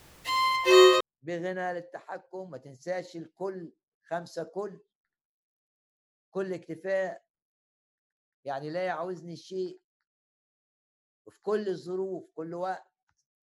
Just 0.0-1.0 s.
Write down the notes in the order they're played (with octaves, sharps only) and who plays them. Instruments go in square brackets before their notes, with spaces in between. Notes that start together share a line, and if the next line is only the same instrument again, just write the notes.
[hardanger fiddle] C6
[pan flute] F#4 [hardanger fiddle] C5 D#5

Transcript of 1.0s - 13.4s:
بغنى للتحكم ما تنساش الكل خمسة كل كل اكتفاء. يعني لا يعوزني شيء وفي كل الظروف كل وقت.